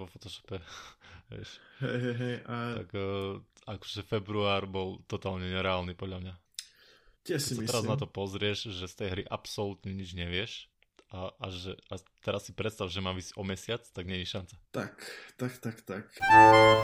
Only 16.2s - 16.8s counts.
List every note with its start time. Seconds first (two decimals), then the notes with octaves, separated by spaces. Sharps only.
16.22 G5
16.29 A2 A5
16.53 C6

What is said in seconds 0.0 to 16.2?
vo Photoshope. Hej, hej, hej. A... Tak uh, akože február bol totálne nereálny podľa mňa. Tie si Keď sa teraz na to pozrieš, že z tej hry absolútne nič nevieš, a, a, že, a teraz si predstav, že má vysť o mesiac, tak nie je šanca. Tak, tak, tak, tak.